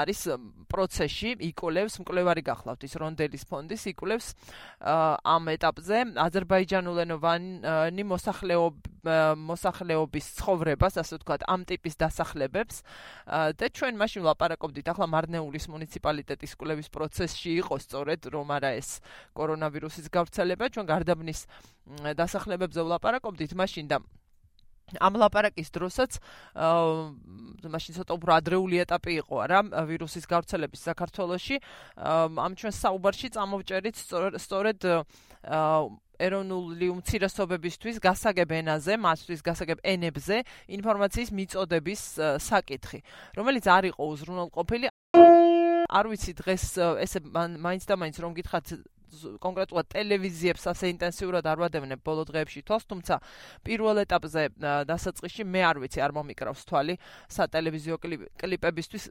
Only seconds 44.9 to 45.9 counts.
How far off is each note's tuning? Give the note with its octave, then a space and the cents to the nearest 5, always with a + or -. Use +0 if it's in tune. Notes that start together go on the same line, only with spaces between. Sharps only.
F4 -45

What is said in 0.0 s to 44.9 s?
არის პროცესში, იკოლევს, მკვლევარი გახლავთ ის რონდელის ფონდის იკოლევს ამ ეტაპზე აზერბაიჯანულენოვანი მოსახლეობა მოსახლეობის ცხოვრებას, ასე ვთქვათ, ამ ტიპის დასახლებებს. და ჩვენ მაშინ ვლაპარაკობდით ახლა მარნეულის მუნიციპალიტეტის კვლევის პროცესში იყო სწორედ რომ არა ეს კორონავირუსის გავრცელება, ჩვენ გარდაბნის დასახლებებზე ვლაპარაკობდით მაშინ და ამ ლაპარაკის დროსაც მაშინ ცოტა უფრო ადრეული ეტაპი იყო რა ვირუსის გავრცელების საქართველოში. ამ ჩვენ საუბარში წამოვჭერით სწორედ ეროვნული უმცირესობებისთვის გასაგებ ენაზე, მათთვის გასაგებ ენებზე ინფორმაციის მიწოდების საკითხი, რომელიც არ იყო უზრუნველყოფილი,